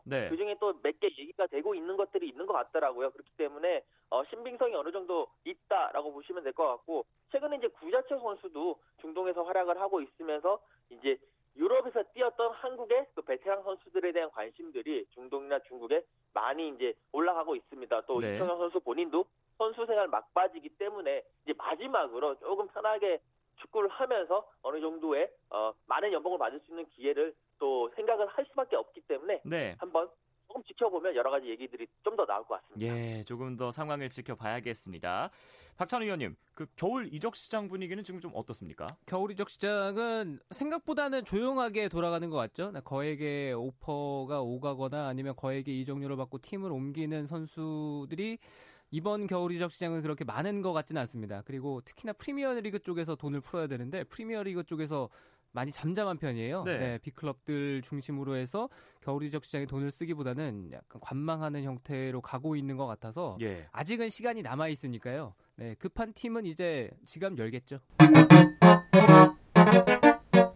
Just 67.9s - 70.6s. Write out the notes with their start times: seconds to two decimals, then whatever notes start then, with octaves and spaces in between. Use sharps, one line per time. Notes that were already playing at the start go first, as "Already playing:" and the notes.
68.00 D3
68.14 B2 D#3
68.30 D3 F3
68.62 F3 G#3
68.93 F#3
69.01 G#3
69.07 D#3 F#3
69.56 F3 G#3
69.66 G#3
69.72 F#3 A#3
69.87 G#3 B3
70.03 A#3 D4
70.33 F#3 A#3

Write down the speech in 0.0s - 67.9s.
네. 그중에 또 몇 개 얘기가 되고 있는 것들이 있는 것 같더라고요. 그렇기 때문에 어, 신빙성이 어느 정도 있다라고 보시면 될 것 같고 최근에 이제 구자철 선수도 중동에서 활약을 하고 있으면서 이제 유럽에서 뛰었던 한국의 그 베테랑 선수들에 대한 관심들이 중동이나 중국에 많이 이제 올라가고 있습니다. 또 네. 이청용 선수 본인도 선수 생활 막바지기 때문에 이제 마지막으로 조금 편하게 축구를 하면서 어느 정도의 어, 많은 연봉을 받을 수 있는 기회를 또 생각을 할 수밖에 없기 때문에 네. 한번 조금 지켜보면 여러 가지 얘기들이 좀 더 나올 것 같습니다. 예, 조금 더 상황을 지켜봐야겠습니다. 박찬호 의원님, 그 겨울 이적 시장 분위기는 지금 좀 어떻습니까? 겨울 이적 시장은 생각보다는 조용하게 돌아가는 것 같죠. 거액의 오퍼가 오가거나 아니면 거액의 이적료를 받고 팀을 옮기는 선수들이 이번 겨울 이적 시장은 그렇게 많은 것 같지는 않습니다. 그리고 특히나 프리미어리그 쪽에서 돈을 풀어야 되는데 프리미어리그 쪽에서 많이 잠잠한 편이에요. 네. 네 빅클럽들 중심으로 해서 겨울 이적 시장에 돈을 쓰기보다는 약간 관망하는 형태로 가고 있는 것 같아서 예. 아직은 시간이 남아 있으니까요. 네, 급한 팀은 이제 지갑 열겠죠.